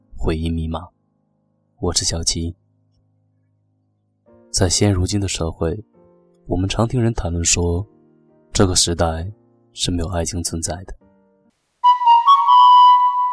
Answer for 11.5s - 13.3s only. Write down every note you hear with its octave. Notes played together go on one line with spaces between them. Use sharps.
B5
A#5
C#6
B5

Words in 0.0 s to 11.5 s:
回忆密码，我是小七。在现如今的社会，我们常听人谈论说，这个时代是没有爱情存在的，